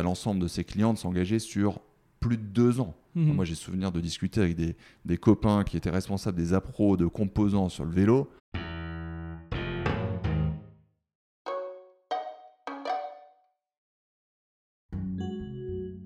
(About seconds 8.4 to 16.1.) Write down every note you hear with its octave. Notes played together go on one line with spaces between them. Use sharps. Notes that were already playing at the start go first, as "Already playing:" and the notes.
E2
F1 E2 F3
F#2 A2 F3 F#3
D#2 G#2 D#3
F#4 C#5
D#5 F#5
C#4
D5 E5 F#5
F#2
G#3 F#4
C3
F#2 A3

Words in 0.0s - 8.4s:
à l'ensemble de ses clients de s'engager sur plus de deux ans. Mhm. Moi, j'ai souvenir de discuter avec des, des, copains qui étaient responsables des appros de composants sur le vélo.